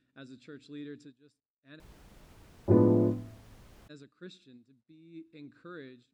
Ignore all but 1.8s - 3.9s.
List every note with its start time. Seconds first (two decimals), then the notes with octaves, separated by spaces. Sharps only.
2.68 A2 F3 G#3 B3 D4